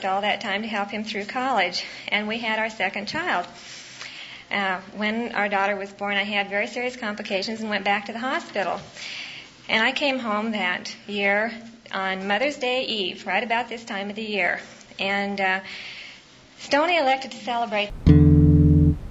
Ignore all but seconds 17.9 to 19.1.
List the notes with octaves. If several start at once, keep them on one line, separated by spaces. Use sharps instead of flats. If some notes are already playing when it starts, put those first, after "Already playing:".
E2 D3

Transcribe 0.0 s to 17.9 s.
all that time to help him through college. And we had our second child. Uh, when our daughter was born, I had very serious complications and went back to the hospital. And I came home that year on Mother's Day Eve, right about this time of the year. And uh, Stony elected to celebrate